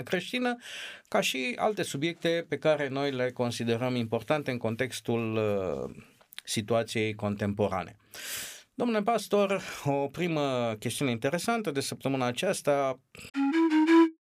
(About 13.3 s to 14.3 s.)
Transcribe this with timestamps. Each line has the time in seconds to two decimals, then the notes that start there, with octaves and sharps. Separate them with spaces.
13.35 C#4
13.53 E4
13.70 D#4
13.87 E4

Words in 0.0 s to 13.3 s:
creștină, ca și alte subiecte pe care noi le considerăm importante în contextul uh, situației contemporane. Domnule pastor, o primă chestiune interesantă de săptămâna aceasta,